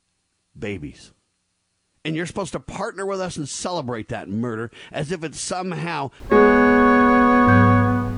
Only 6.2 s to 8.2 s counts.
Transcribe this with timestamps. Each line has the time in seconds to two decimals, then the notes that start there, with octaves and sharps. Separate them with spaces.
6.31 G#3 B3 C#5
7.47 G#2 F#3 G6